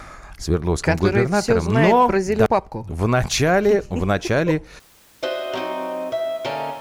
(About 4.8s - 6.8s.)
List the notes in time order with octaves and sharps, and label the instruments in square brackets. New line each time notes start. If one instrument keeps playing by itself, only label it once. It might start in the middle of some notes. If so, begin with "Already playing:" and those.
[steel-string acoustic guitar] D4 F#4 C5 D#5 E5
F#3 C4 D#4
E5
D3 A#3 C#4 D#4 A4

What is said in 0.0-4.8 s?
Свердловским Который все губернатором. знает Но про зеленую папку. в начале, в начале,